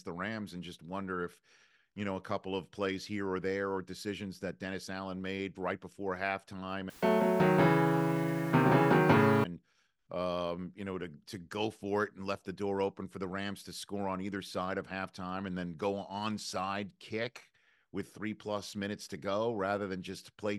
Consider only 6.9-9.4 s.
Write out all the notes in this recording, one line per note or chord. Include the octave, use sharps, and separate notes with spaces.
F#3 A3
F#3 A3
D#3 F#3
C#3 E3
C3 D#3
F#3
C#3 E3
D#3 F#3
A2 C#3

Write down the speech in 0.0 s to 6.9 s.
the Rams and just wonder if, you know, a couple of plays here or there or decisions that Dennis Allen made right before halftime